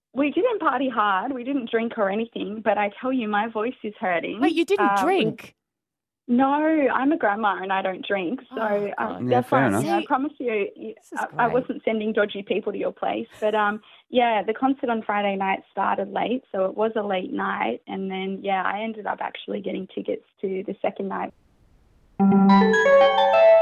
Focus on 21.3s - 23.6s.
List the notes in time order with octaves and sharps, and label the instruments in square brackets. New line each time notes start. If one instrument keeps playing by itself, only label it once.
[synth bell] G3
G3
B5
A4
G#6
C#5
G5
A5
E5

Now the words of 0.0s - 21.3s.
we didn't party hard. We didn't drink or anything. But I tell you, my voice is hurting. Wait, you didn't Uh, drink? No, I'm a grandma and I don't drink. So Oh, God. Yeah, that's fair why enough. I promise you, you this is I, I wasn't sending dodgy people to your place. But um, yeah, the concert on Friday night started late, so it was a late night. And then yeah, I ended up actually getting tickets to the second night.